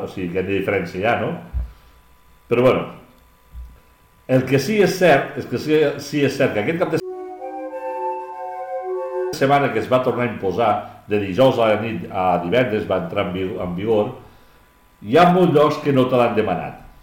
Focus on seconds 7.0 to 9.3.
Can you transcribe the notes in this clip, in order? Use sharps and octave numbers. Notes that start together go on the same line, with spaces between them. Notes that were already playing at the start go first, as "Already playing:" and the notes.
Already playing: F#4
D#4 F#5
D#4
C5 G5
C5
C5 A5
F#4
C5
C5
C5 F#5
C5
C5
F#4
C5 A5
F#4